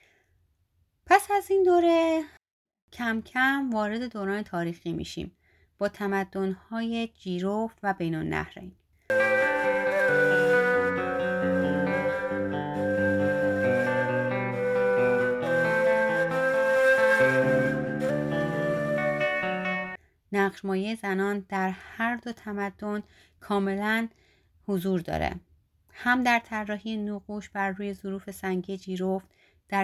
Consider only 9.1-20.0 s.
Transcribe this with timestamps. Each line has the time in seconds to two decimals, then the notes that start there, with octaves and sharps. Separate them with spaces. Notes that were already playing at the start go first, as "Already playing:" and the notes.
Already playing: A2 C5
9.20 G4
9.42 D4
9.64 G3
9.87 G3
9.92 D5
10.00 C5
10.08 D3 B4
10.31 F#3
10.53 B3
10.75 F#2
10.97 F#3 C5
11.20 F#3
11.42 F#2
11.64 D3
11.87 G3
12.09 G3
12.31 G2
12.53 D3
12.75 G2 C5
12.98 G2
13.20 D3
13.42 G2
13.64 B2
13.87 D4
14.09 B2
14.31 G3
14.53 G3 B4
14.75 G3
14.98 B2
15.20 B2
15.42 E3 D5
15.47 C5
15.64 A3
15.87 A3
16.09 E3
16.31 C4 C5
16.54 A3
16.76 C4
16.98 A3
17.20 C3
17.43 D2
17.65 D2
17.87 D2
18.01 C5
18.09 D2 D5
18.32 E3
18.54 D2
18.76 D2
18.98 F#4
19.21 F#4
19.43 F#3
19.65 F#4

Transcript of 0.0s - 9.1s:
پس از این دوره کم کم وارد دوران تاریخی میشیم. با تمدنهای جیروف و بین النهرین.